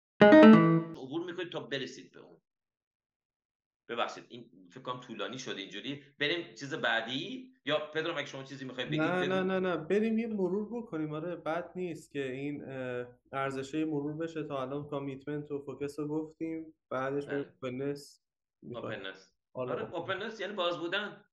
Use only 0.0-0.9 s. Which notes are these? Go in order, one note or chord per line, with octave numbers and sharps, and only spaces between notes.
G#3
D#4
A3
E3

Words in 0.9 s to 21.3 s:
عبور می‌کنید تا برسید به اون. ببخشید این فکر کنم طولانی شده اینجوری. بریم چیز بعدی؟ یا پدرام اگه شما چیزی می‌خواید بگید نه نه نه نه. بریم یه مرور بکنیم. آره بد نیست که این ارزشه مرور بشه. تا الان commitment و focus رو گفتیم. بعدش بریم openness openness آره اوپننس یعنی باز بودن.